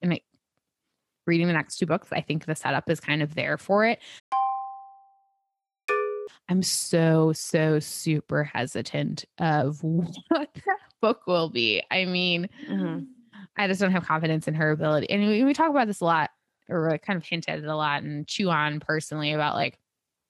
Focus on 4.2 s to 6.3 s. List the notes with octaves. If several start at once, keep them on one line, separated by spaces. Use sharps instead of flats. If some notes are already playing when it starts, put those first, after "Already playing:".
G5 C6
G#4 B4 D6 A6 D7 D#7